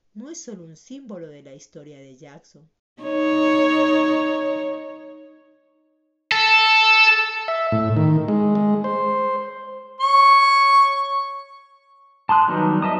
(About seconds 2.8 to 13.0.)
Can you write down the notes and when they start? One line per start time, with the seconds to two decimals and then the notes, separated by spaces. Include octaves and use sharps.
3.02 D#4 C#5
6.32 A4
7.48 E5
7.72 A2
7.97 D#3
8.28 G#3
8.55 G#3
8.84 C5
10.01 C#5
12.29 A5 C6 D#6 F#6
12.47 D#3 F#3 G3 B3 D#4
12.82 D#5 E5 A5 D#6